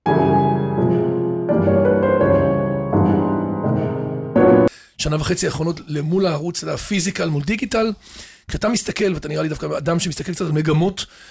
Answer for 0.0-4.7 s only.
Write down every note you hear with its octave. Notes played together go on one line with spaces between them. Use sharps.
F#2 C#3 E3 G3 G#5
C3 F3 G#3
G2 E3 G3 A#3 D5
C#5
B4
C5
C#2 C#3 E3 G3 C#5
G#2 E3 G3 B3 D4
C3 D#3 G#3
A#2 F#3 B3 D4 C#5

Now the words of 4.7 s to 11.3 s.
בשנה וחצי האחרונות למול הערוץ ה physical מול digital. כשאתה מסתכל, ואתה נראה לי דווקא אדם שמסתכל קצת על מגמות,